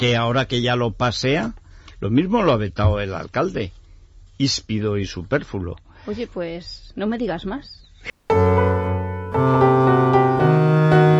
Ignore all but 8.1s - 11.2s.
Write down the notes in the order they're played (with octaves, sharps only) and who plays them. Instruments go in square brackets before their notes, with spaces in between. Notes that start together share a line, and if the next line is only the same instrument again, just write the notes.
[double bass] F#2 [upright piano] A4
[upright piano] B4
[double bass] C3 [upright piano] A4
[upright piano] A4
G4
F#4
G4
[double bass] D#3 [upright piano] F#4
[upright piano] F#4